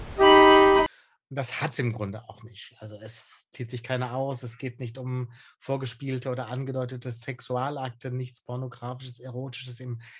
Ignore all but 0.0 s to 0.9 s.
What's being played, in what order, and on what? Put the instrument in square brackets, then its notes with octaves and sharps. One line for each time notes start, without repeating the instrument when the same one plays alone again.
[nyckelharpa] D#4 B5 [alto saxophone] G4